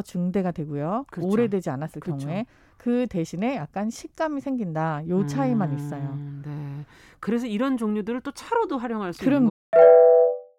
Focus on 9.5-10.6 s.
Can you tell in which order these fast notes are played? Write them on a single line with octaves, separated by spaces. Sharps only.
E5 B4 G5 D5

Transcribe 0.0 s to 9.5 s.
증대가 되고요. 그렇죠. 오래되지 않았을 그렇죠. 경우에 그 대신에 약간 식감이 생긴다. 요 차이만 음, 있어요. 네. 그래서 이런 종류들을 또 차로도 활용할 수 그럼요.